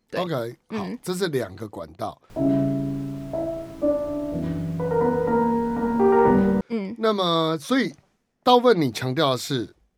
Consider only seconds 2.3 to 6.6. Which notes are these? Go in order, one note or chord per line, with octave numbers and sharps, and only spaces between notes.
C#3 G3 C#4 E4 E5
E4 E5
D4 D5
F#2 E3 B3
B4
A#4
B3 B4
A#3 A#4
A#3 A#4
G4
A#4
G2 D3 A#3 B3 D4 B4